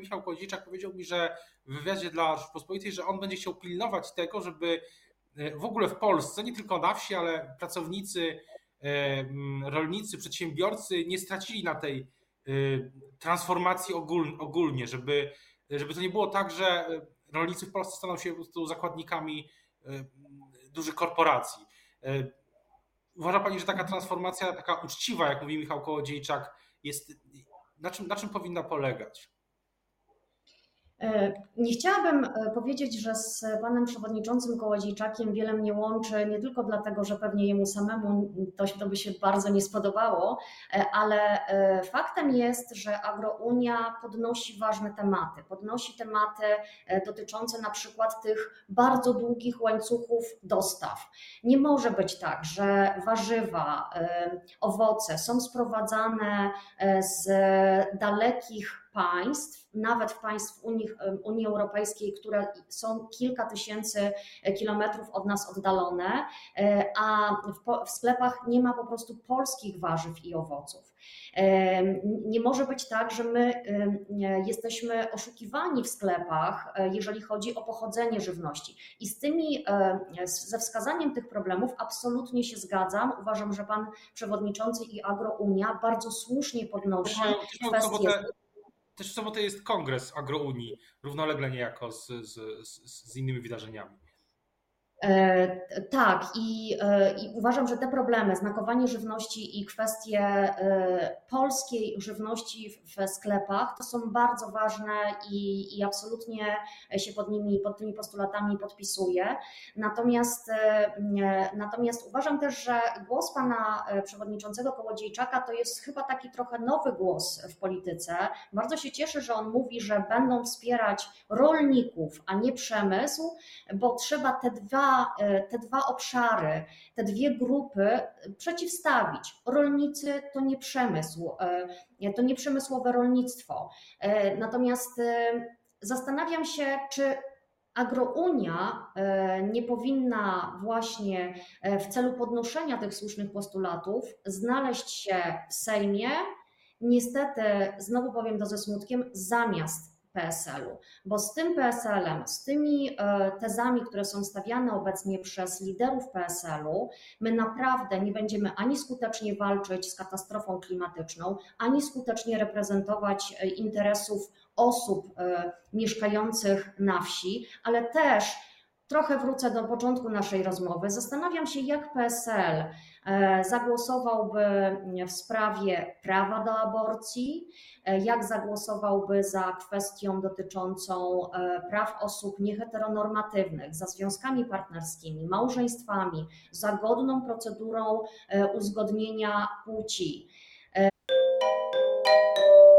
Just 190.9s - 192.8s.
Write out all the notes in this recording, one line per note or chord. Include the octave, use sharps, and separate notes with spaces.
A#3 C5
D#5 G5 B5
G#3 C5
D#5 G5 B5
G3 D5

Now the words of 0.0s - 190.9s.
Michał Kołodziejczak powiedział mi, że w wywiadzie dla Rzeczpospolitej, że on będzie chciał pilnować tego, żeby e, w ogóle w Polsce, nie tylko na wsi, ale pracownicy, e, rolnicy, przedsiębiorcy nie stracili na tej e, transformacji ogólnie, żeby, żeby to nie było tak, że rolnicy w Polsce staną się po zakładnikami dużych korporacji. Uważa Pani, że taka transformacja, taka uczciwa, jak mówi Michał Kołodziejczak, jest, na czym, na czym powinna polegać? E, nie chciałabym e, powiedzieć, że z panem przewodniczącym Kołodziejczakiem wiele mnie łączy, nie tylko dlatego, że pewnie jemu samemu to, to by się bardzo nie spodobało, e, ale faktem jest, że Agrounia podnosi ważne tematy. Podnosi tematy dotyczące na przykład tych bardzo długich łańcuchów dostaw. Nie może być tak, że warzywa, owoce są sprowadzane z dalekich państw, nawet w państw Unii, Unii Europejskiej, które są kilka tysięcy kilometrów od nas oddalone, e, a w, w sklepach nie ma po prostu polskich warzyw i owoców. E, nie może być tak, że my jesteśmy oszukiwani w sklepach, e, jeżeli chodzi o pochodzenie żywności. I z tymi, ze wskazaniem tych problemów absolutnie się zgadzam. Uważam, że pan przewodniczący i Agrounia bardzo słusznie podnosi kwestię też w sobotę jest kongres Agrounii, równolegle niejako z, z, z, z innymi wydarzeniami. E, tak, i, e, i, uważam, że te problemy, znakowanie żywności i kwestie e, polskiej żywności w sklepach, to są bardzo ważne i, i absolutnie się pod nimi, pod tymi postulatami podpisuję. Natomiast, natomiast uważam też, że głos pana przewodniczącego Kołodziejczaka to jest chyba taki trochę nowy głos w polityce. Bardzo się cieszę, że on mówi, że będą wspierać rolników, a nie przemysł, bo trzeba te dwa dwa, te dwa obszary, te dwie grupy przeciwstawić. Rolnicy to nie przemysł, to nie przemysłowe rolnictwo. Natomiast zastanawiam się, czy Agrounia e, nie powinna właśnie e, w celu podnoszenia tych słusznych postulatów znaleźć się w Sejmie, niestety, znowu powiem to ze smutkiem, zamiast PSL-u, bo z tym PSL-em, z tymi e, tezami, które są stawiane obecnie przez liderów PSL-u, my naprawdę nie będziemy ani skutecznie walczyć z katastrofą klimatyczną, ani skutecznie reprezentować interesów osób e, mieszkających na wsi, ale też trochę wrócę do początku naszej rozmowy. Zastanawiam się, jak PSL e, zagłosowałby w sprawie prawa do aborcji, e, jak zagłosowałby za kwestią dotyczącą praw osób nieheteronormatywnych, za związkami partnerskimi, małżeństwami, za godną procedurą uzgodnienia płci.